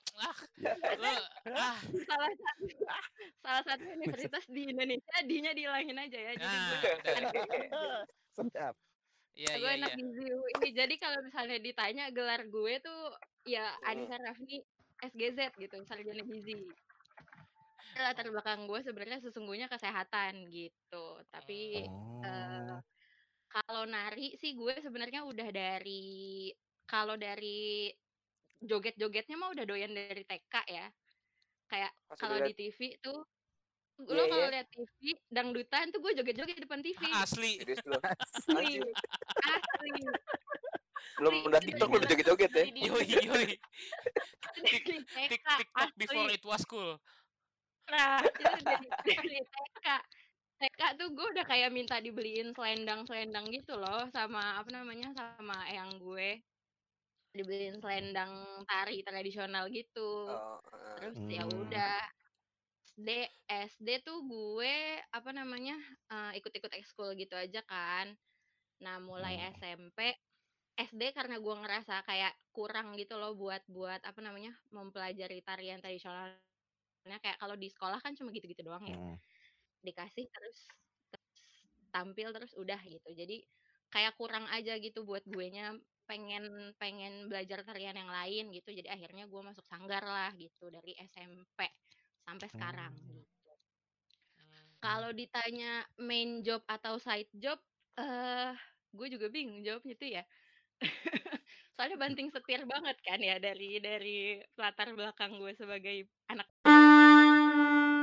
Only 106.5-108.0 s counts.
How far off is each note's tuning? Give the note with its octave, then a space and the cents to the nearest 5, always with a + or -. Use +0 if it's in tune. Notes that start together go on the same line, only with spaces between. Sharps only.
D4 +30
D4 -5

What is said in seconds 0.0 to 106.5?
Ah, Ya. lu ah, salah satu salah satu universitas di Indonesia dinya dihilangin aja ya jadi gue udah. Sedap. Iya gue iya anak iya. gizi UI. jadi kalau misalnya ditanya gelar gue tuh ya Anissa Rafni SGZ gitu sarjana gizi latar belakang gue sebenarnya sesungguhnya kesehatan gitu. Tapi Oh. kalau nari sih gue sebenarnya udah dari kalau dari joget-jogetnya mah udah doyan dari TK ya. Kayak kalau di TV tuh Iya, lo kalau iya. lihat TV dangdutan tuh gue joget-joget di depan TV Asli. asli. Asli Belum udah TikTok udah joget-joget ya. Yoi yoi. TikTok before it was cool. nah itu dari, TK TK tuh gue udah kayak minta dibeliin selendang-selendang gitu loh sama apa namanya sama eyang gue dibeliin selendang tari tradisional gitu Oh, terus ya Hmm. udah SD SD tuh gue apa namanya eh, ikut-ikut ekskul gitu aja kan nah mulai Hmm. SMP SD karena gue ngerasa kayak kurang gitu loh buat buat apa namanya mempelajari tarian tradisionalnya. Kayak kalau di sekolah kan cuma gitu-gitu doang ya. Mm. dikasih terus, terus tampil terus udah gitu. Jadi kayak kurang aja gitu buat gue nya pengen pengen belajar tarian yang lain gitu. Jadi akhirnya gue masuk sanggar lah gitu dari SMP sampai sekarang Hmm. gitu. Kalau ditanya main job atau side job eh gue juga bingung jawabnya tuh ya soalnya banting setir banget kan ya dari dari latar belakang gue sebagai anak